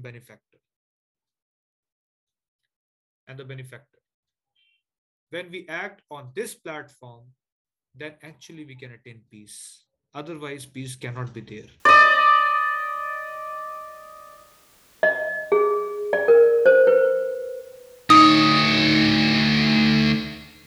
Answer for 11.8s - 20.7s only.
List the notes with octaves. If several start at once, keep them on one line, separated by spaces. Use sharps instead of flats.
D5 D#5
D#5
G#4
D5
A#4
C5
B4
D2 D#4 C#5 D#6